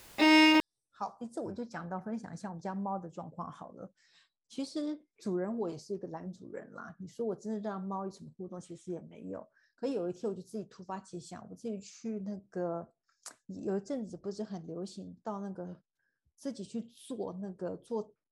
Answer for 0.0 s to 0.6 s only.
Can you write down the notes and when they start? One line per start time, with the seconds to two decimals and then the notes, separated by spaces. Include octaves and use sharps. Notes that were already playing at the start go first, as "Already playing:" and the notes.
0.18 D#4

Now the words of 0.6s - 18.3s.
好，这我就讲到分享一下我们家猫的状况好了。其实主人我也是一个懒主人啦。你说我真的让猫有什么互动，其实也没有。可有一天我就自己突发奇想，我自己去那个有一阵子不是很流行到那个自己去做那个做